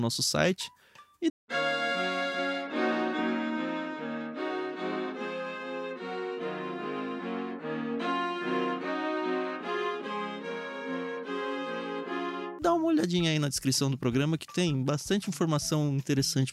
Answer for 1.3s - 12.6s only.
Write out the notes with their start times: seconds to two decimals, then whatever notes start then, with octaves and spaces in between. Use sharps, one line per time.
1.52 D#3 A#3 C#4 C#5 F5
1.93 F#3 C#4
2.34 F#3 C#4
2.73 F3 A#3 C#4 D#4 F#4
3.14 F#3 A#3 C#4 D#4
3.55 F3 C4
3.96 D#3 A#3 C#4
4.35 D#3 G#3 C#4 D#4 F#4
4.76 F3 G#3 C4 D#4 F#4
5.16 F3 G#3 C4 G#4 C5
5.58 F3 C4
5.98 F#3 C4 F#4 A#4
6.39 D#3 F#3 C4 F4
6.79 D#3 G#3 C4
7.19 F#3 A#3 C#4
7.59 D#3 A#3 C#4
8.00 F#3 C#4 F4
8.41 D#3 F#3 C4
8.81 F#3 C#4 D#4 F#4
9.21 F#3 C4
9.62 F#3 C4 F4 G#4
10.03 F3 G#3 C#4 G#4 C5
10.43 F3 G#3 C4 A#4 C#5
10.83 F3 C4
11.24 F#3 C#4 G#4 C5
11.65 F3 A#3 C#4
12.05 F#3 C#4 F4 G#4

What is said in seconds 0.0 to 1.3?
nosso site. E